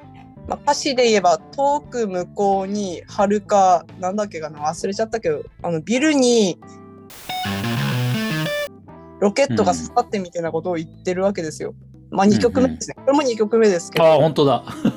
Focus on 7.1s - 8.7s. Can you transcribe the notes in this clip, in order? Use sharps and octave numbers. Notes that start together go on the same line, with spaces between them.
F#5
G2
A#2
C#2
B2
A3
D#3
D5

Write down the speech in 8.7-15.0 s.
ロケットが刺さってみたいなことを言ってるわけですよ。まあ2曲目ですね。これも2曲目ですけど。ああ、本当だ。